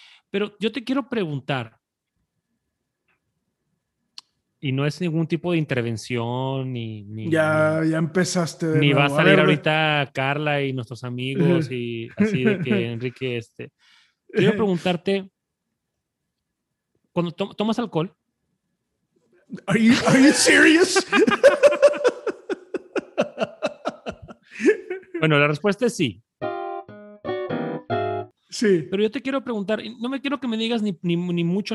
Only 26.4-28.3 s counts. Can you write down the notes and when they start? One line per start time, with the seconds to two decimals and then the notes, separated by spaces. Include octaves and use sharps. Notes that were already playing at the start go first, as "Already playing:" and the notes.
26.42 F4 G4 D#5
26.88 G#3
27.25 F#4 G4 C#5 D5
27.49 D#3 E3 G3 A#3 B3 C#4
27.90 G#2 F#4 G#4 E5 F5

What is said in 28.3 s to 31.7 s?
sí. Pero yo te quiero preguntar, no me quiero que me digas ni, ni, ni mucho